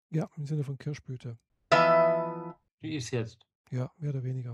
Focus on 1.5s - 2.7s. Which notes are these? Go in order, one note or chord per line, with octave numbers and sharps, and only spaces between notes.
E3 F3 B3 B4 D#5 E5